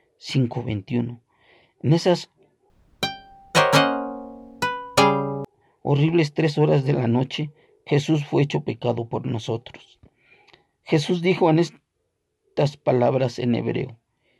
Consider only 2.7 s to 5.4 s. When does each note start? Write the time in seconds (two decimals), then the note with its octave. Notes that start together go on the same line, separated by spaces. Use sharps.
3.03 G5
3.55 G4 A#4 C5 C#5 D#5 F#5
3.73 A#3 C#4 A#4 C5 D#5 F#5
4.62 B4
4.97 C#3 G3 G#4 F5 G5